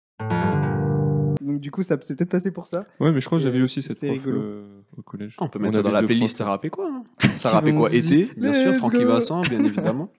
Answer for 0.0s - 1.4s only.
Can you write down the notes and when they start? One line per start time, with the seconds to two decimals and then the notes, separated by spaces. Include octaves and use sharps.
0.19 A2
0.30 F2
0.41 G2
0.52 D3
0.62 A#2